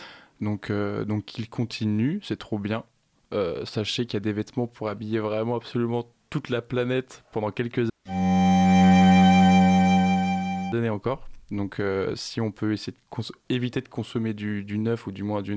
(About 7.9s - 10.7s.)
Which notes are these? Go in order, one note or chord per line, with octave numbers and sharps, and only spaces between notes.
F#2 G5